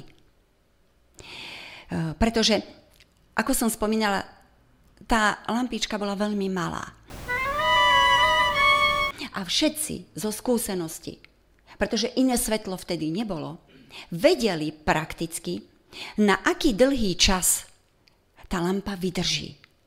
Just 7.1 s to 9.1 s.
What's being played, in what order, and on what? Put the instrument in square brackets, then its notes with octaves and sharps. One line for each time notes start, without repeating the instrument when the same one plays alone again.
[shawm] B4
C5
C#5
D5
[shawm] D#5 [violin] B5
[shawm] D5
C#5
C#5
D5
D#5
D5
[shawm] D5 [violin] C#6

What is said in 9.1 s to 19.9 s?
A všetci zo skúsenosti, pretože iné svetlo vtedy nebolo, vedeli prakticky, na aký dlhý čas tá lampa vydrží.